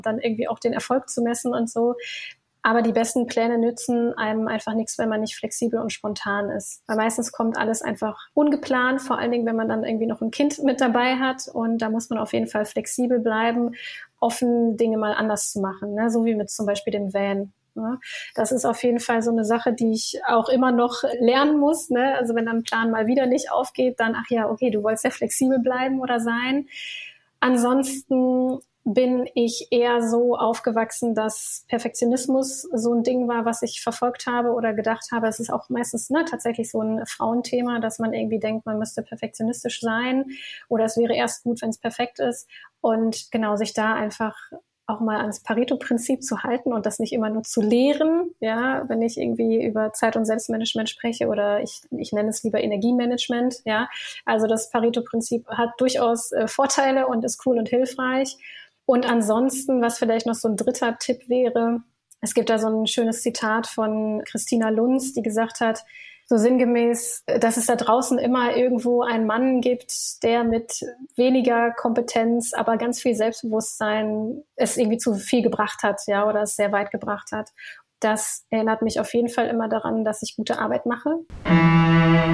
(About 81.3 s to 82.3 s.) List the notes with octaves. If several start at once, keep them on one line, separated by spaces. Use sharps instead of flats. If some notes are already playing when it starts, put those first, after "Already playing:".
E3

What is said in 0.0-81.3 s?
dann irgendwie auch den Erfolg zu messen und so. Aber die besten Pläne nützen einem einfach nichts, wenn man nicht flexibel und spontan ist. Weil meistens kommt alles einfach ungeplant, vor allen Dingen, wenn man dann irgendwie noch ein Kind mit dabei hat. Und da muss man auf jeden Fall flexibel bleiben, offen Dinge mal anders zu machen. Ne? So wie mit zum Beispiel dem Van. Ne? Das ist auf jeden Fall so eine Sache, die ich auch immer noch lernen muss. Ne? Also wenn ein Plan mal wieder nicht aufgeht, dann, ach ja, okay, du wolltest ja flexibel bleiben oder sein. Ansonsten bin ich eher so aufgewachsen, dass Perfektionismus so ein Ding war, was ich verfolgt habe oder gedacht habe. Es ist auch meistens ne, tatsächlich so ein Frauenthema, dass man irgendwie denkt, man müsste perfektionistisch sein oder es wäre erst gut, wenn es perfekt ist. Und genau sich da einfach auch mal ans Pareto-Prinzip zu halten und das nicht immer nur zu lehren, ja, wenn ich irgendwie über Zeit- und Selbstmanagement spreche oder ich, ich nenne es lieber Energiemanagement, ja. Also das Pareto-Prinzip hat durchaus äh, Vorteile und ist cool und hilfreich. Und ansonsten, was vielleicht noch so ein dritter Tipp wäre, es gibt da so ein schönes Zitat von Christina Lunz, die gesagt hat, so sinngemäß, dass es da draußen immer irgendwo einen Mann gibt, der mit weniger Kompetenz, aber ganz viel Selbstbewusstsein es irgendwie zu viel gebracht hat, ja, oder es sehr weit gebracht hat. Das erinnert mich auf jeden Fall immer daran, dass ich gute Arbeit mache